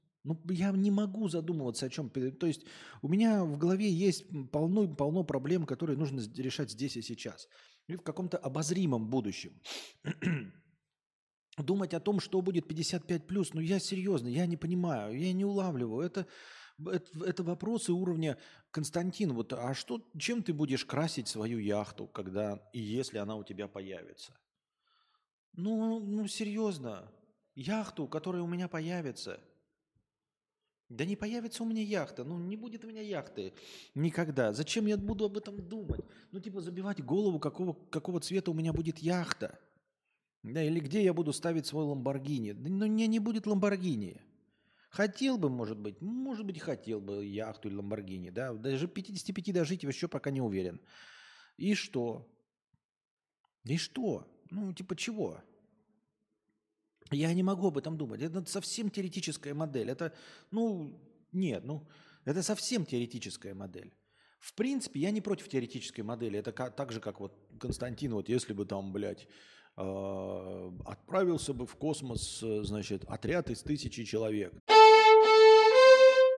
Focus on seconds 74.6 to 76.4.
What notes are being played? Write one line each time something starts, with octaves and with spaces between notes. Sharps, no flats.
A4
A4
C5